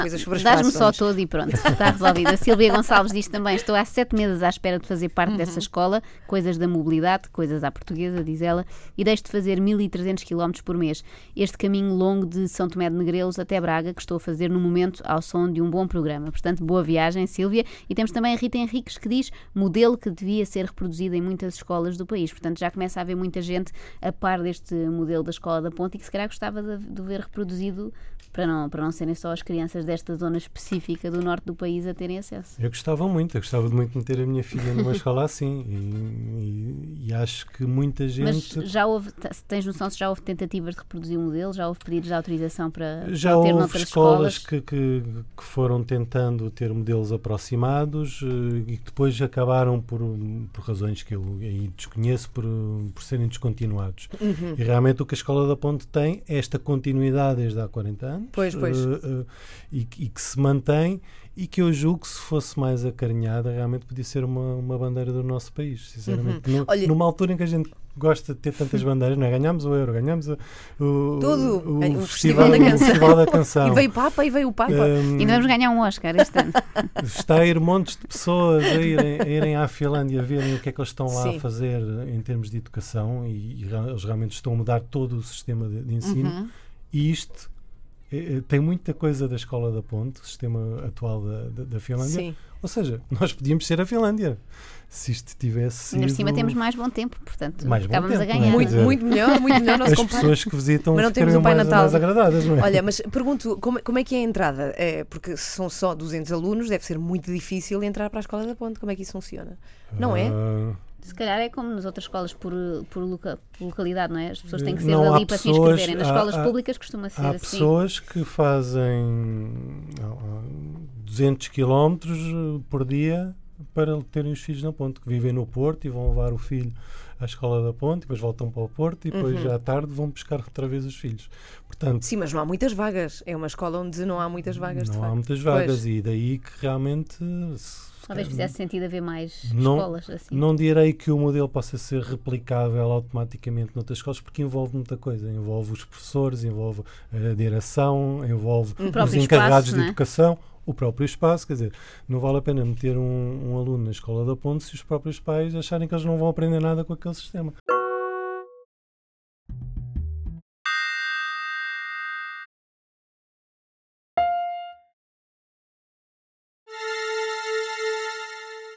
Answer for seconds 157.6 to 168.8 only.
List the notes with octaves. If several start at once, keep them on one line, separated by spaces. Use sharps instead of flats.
F#4 B4 C#6
B1
E1
B2
D#2
E3
D6 D#6 F#6 G6 A#6 C7
F5
A4 F6 A6 A#6 C7